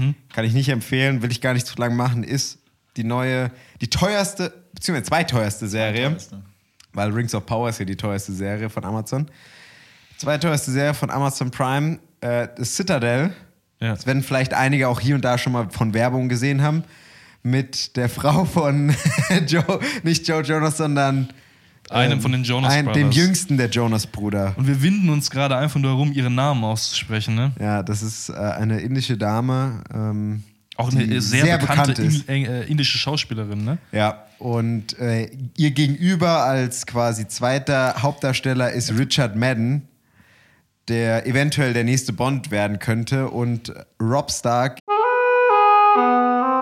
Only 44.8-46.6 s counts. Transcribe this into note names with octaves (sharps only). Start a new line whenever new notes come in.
G#4
A4
B4
G#4
B3
C4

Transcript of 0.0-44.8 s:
Kann ich nicht empfehlen, will ich gar nicht zu lang machen, ist die neue, die teuerste, beziehungsweise zweiteuerste Serie. Zweiteuerste. Weil Rings of Power ist ja die teuerste Serie von Amazon. Zweiteuerste Serie von Amazon Prime, äh, das Citadel. Ja. Das werden vielleicht einige auch hier und da schon mal von Werbung gesehen haben. Mit der Frau von Joe, nicht Joe Jonas, sondern Einem von den Jonas ein, Brothers. Dem jüngsten der Jonas-Brüder. Und wir winden uns gerade einfach nur darum, ihren Namen auszusprechen. Ne? Ja, das ist äh, eine indische Dame. Ähm, Auch eine sehr, bekannte bekannt in, äh, indische Schauspielerin. Ne? Ja, und äh, ihr Gegenüber als quasi zweiter Hauptdarsteller ist Richard Madden, der eventuell der nächste Bond werden könnte und Rob Stark